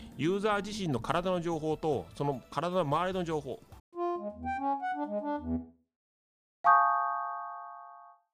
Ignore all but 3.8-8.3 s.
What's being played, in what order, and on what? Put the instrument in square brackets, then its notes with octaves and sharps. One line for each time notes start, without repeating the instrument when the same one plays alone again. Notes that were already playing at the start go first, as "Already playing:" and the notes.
[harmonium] F4
G#3
E2
G5
C#4
F#5
D4
G#3
D4
E2
[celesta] F5 G#5 A5 C#6 D#6 G6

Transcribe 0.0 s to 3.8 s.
ユーザー自身の体の情報とその体の周りの情報